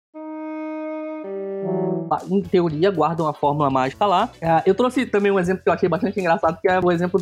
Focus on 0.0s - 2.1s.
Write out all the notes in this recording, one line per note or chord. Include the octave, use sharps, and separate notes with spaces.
D#4
G3
E3 F#3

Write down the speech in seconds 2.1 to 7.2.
em teoria, guardam a fórmula mágica lá. Uh, eu trouxe também um exemplo que eu achei bastante engraçado, que é o exemplo